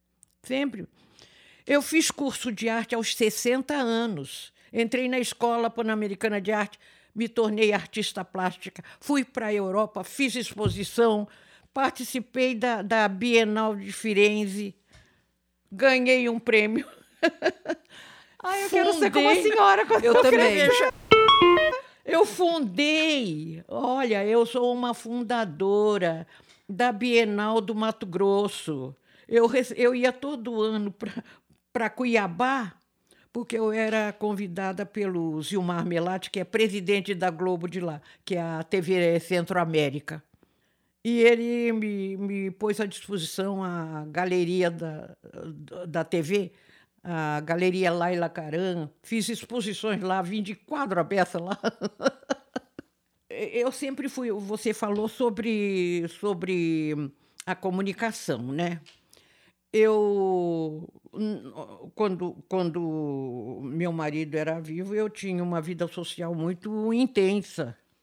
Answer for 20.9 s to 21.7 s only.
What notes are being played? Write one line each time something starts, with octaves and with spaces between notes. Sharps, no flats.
A4
C#6
F4
D#5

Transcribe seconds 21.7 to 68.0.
Eu fundei, olha, eu sou uma fundadora da Bienal do Mato Grosso. Eu, eu ia todo ano para Cuiabá, porque eu era convidada pelo Zilmar Melati, que é presidente da Globo de lá, que é a TV Centro-América. E ele me, me pôs à disposição a galeria da, da TV a Galeria Laila Caran, fiz exposições lá, vim de quadro aberto lá. Eu sempre fui. Você falou sobre, sobre a comunicação, né? Eu, quando, quando meu marido era vivo, eu tinha uma vida social muito intensa.